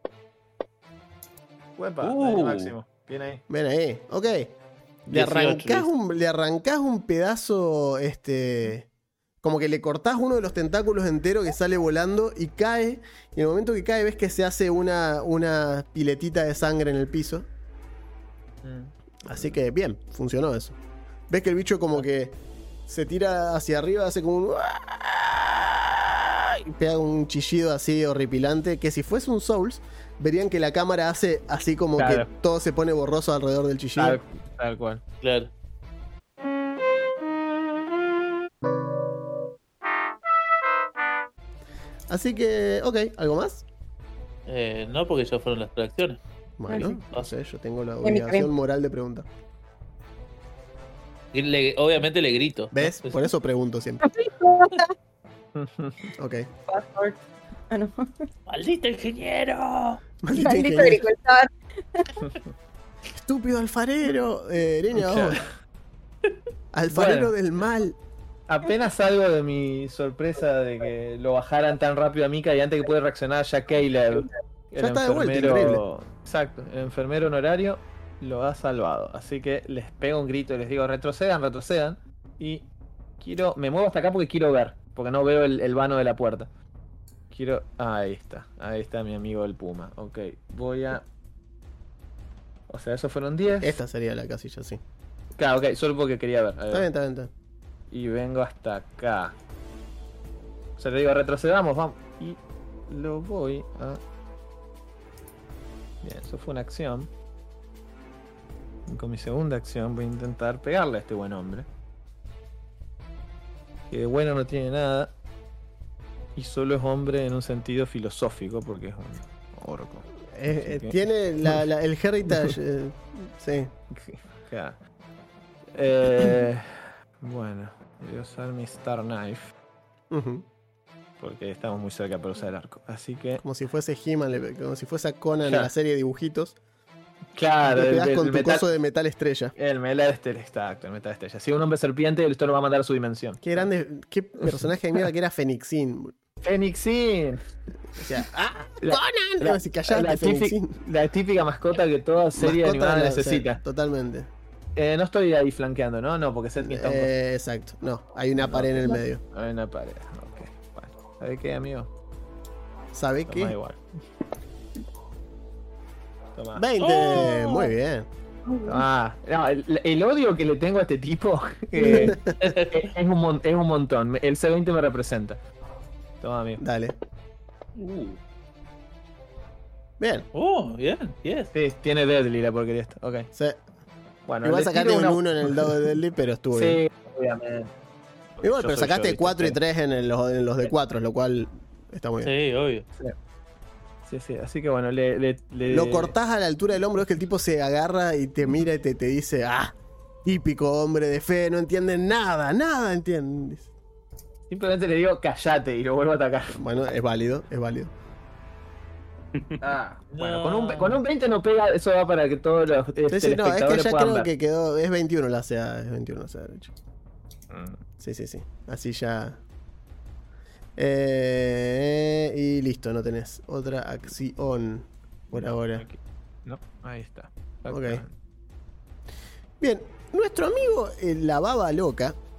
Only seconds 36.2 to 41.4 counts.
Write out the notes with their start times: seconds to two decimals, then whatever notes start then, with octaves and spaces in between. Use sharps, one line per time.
36.39 C#4
36.81 C5
37.19 D#4
37.91 F4
38.62 C3 D#3 B4 C#5 D5
39.84 A3 D#4 F4 G4
40.26 E5
40.62 D#4 B4 C5 E5
40.96 B3 D4